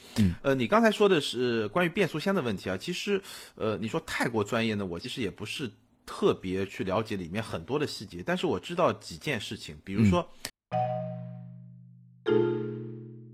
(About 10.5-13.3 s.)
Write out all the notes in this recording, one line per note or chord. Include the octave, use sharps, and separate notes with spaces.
B2 F3 D#5 F#5
B2 A3 D#4 F4 G#4 A4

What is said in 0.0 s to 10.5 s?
嗯，呃，你刚才说的是关于变速箱的问题啊，其实，呃，你说太过专业呢，我其实也不是特别去了解里面很多的细节，但是我知道几件事情，比如说